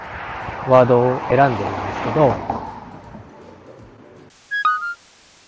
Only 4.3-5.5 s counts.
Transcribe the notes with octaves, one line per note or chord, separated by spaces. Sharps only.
G#6
D#6 F#6
F6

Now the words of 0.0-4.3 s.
ワードを選んでるんですけど、